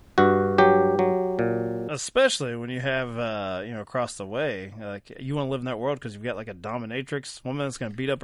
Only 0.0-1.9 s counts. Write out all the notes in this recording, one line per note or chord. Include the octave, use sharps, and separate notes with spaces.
G2 F#4
F#3 G4
F#3
A#2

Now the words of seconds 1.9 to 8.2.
Especially when you have, uh, you know, across the way, like you want to live in that world because you've got like a dominatrix woman that's going to beat up